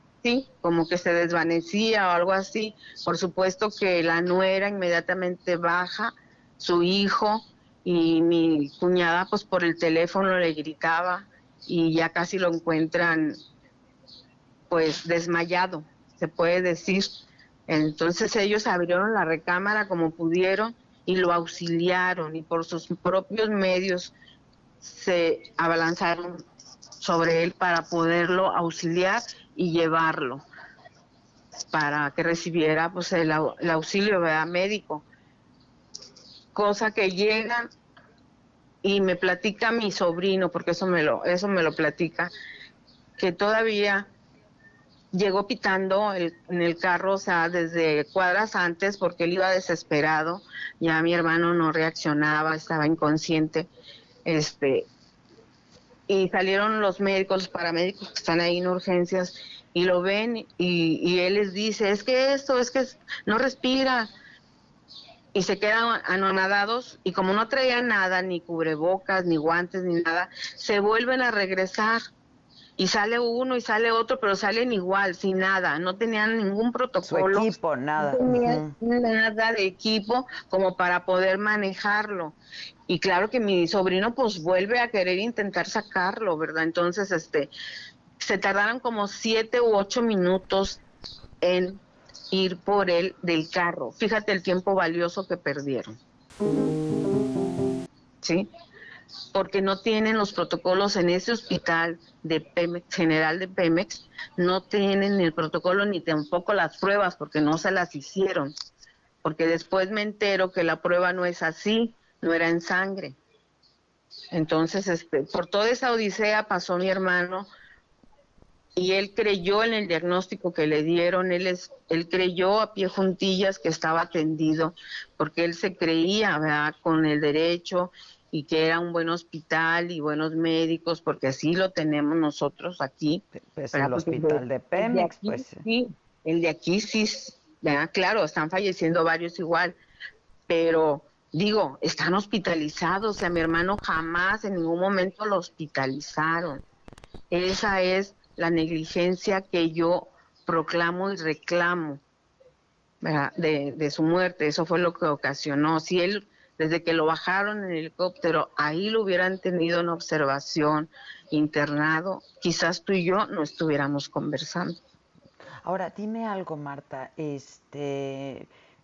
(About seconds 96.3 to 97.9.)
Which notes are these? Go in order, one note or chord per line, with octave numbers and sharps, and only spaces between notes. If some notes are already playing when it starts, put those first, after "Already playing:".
G#3
D#3
C#4
G#3 C4
D#3
C3 G#3
G3
C3 G#3
F3 G3
C3 G3